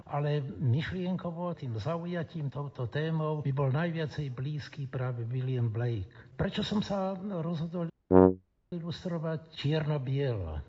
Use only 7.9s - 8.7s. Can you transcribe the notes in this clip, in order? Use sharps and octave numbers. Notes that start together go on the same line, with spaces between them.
F#2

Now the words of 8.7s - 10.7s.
ilustrovať čierno-bielo?